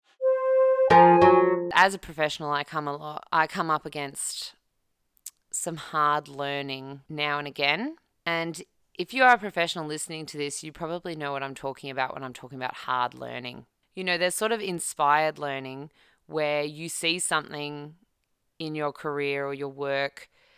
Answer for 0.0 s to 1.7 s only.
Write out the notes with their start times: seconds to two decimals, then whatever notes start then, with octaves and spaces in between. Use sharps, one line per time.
0.21 C5
0.90 F3 A#4 G#5
1.22 F#3